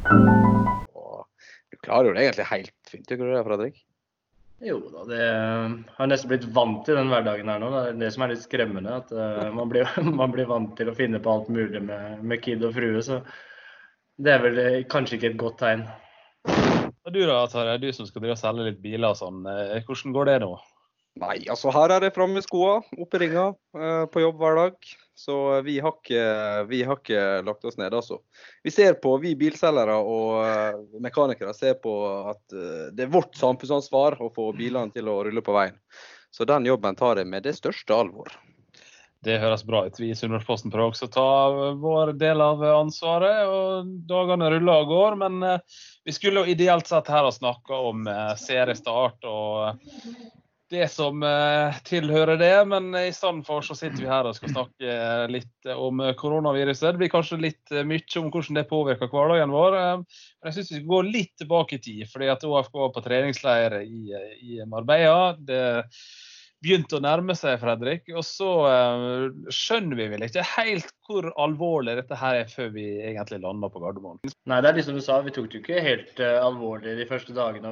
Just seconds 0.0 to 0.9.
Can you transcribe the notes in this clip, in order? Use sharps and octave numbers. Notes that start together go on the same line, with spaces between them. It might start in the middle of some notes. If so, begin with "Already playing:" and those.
F#6
A2 G3 C4 E6
A5
B5
B5
B5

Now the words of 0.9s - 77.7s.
Og du klarer jo det egentlig helt fint, gjør du det, Fredrik? Jo da, det har nesten blitt vant til den hverdagen her nå. Det er det som er litt skremmende. At uh, man, blir, man, blir, vant til å finne på alt mulig med, med kid og frue. Så det er vel eh, kanskje ikke et godt tegn. Og du da, Tarjei, du som skal drive og selge litt biler og sånn. Hvordan går det nå? Nei, altså her er det framme i skoa, opp i ringa, eh, på jobb hver dag. Så vi har, ikke, vi har ikke lagt oss ned, altså. Vi ser på, vi bilselgere og eh, mekanikere ser på at eh, det er vårt samfunnsansvar å få bilene til å rulle på veien. Så den jobben tar jeg med det største alvor. Det høres bra ut. Vi i Sunnmørsposten prøver også å ta vår del av ansvaret. og Dagene ruller og går. Men vi skulle jo ideelt sett her og snakka om seriestart og det som eh, tilhører det. Men i stedet for så sitter vi her og skal snakke litt om koronaviruset. Det blir kanskje litt eh, mye om hvordan det påvirker hverdagen vår. Eh, men jeg syns vi skal gå litt tilbake i tid. fordi at ÅFK var på treningsleir i, i Marbella. Det begynte å nærme seg, Fredrik. Og så skjønner vi vel ikke helt hvor alvorlig dette her er før vi egentlig lander på Gardermoen. Nei, det er liksom du sa, vi tok det jo ikke helt alvorlig de første dagene.